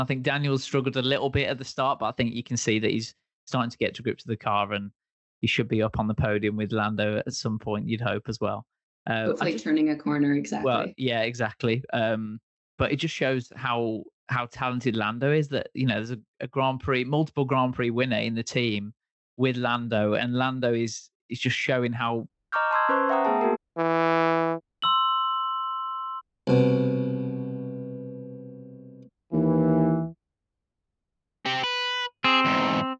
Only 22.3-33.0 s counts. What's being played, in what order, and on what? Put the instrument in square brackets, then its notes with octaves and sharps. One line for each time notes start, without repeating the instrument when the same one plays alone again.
[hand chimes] D#5 A#5 C#6 D6 F6 G6
A5 C6 E6 G#6
C#4 B4 C5 C#6
E5 F#5 G5 A#5 D#6
A3 B3 G#4 A5
A#3 F#4 G#4 A#4
[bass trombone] E3
[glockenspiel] C6 E6 F#7
[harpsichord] C2 B2
[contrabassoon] D#2 [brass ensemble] E3
[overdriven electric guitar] C4 G4
B4
[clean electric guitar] C4 [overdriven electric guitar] G#4
[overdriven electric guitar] E2 G#2